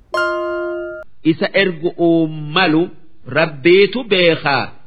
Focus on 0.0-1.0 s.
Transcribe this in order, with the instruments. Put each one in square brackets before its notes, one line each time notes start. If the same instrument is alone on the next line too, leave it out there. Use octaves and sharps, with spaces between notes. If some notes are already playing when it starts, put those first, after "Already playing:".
[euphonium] F4 [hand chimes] D#5 [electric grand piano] C6 F6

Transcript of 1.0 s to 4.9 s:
isa ergu'uu malu rabbiitu beekaa